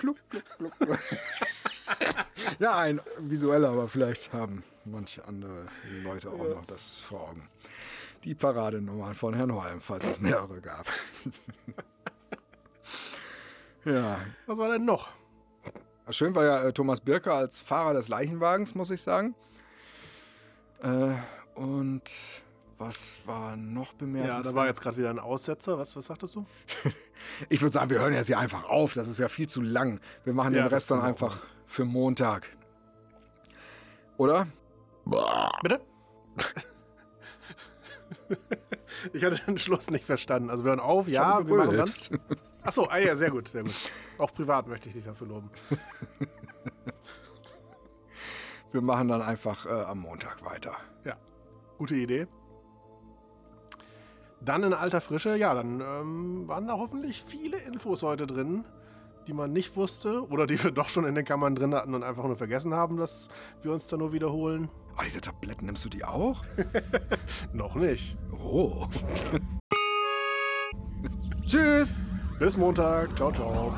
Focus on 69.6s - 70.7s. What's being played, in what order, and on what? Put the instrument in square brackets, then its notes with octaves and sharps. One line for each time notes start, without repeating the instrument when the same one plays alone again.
[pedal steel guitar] G#4 D#6 [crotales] C#7 D#7 F7
[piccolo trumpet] C#5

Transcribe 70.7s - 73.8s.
Tschüss. Bis Montag. Ciao, ciao.